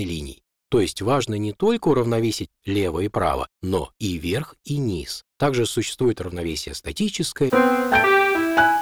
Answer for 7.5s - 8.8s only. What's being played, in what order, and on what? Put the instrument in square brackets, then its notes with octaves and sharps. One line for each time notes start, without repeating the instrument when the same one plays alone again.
[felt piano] B3 [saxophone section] C4
[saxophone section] A3 [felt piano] G5 G6 D7
[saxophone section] G4
E4
[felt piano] G#5 F#6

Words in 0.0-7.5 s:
линий. То есть важно не только уравновесить лево и право, но и верх, и низ. Также существует равновесие статическое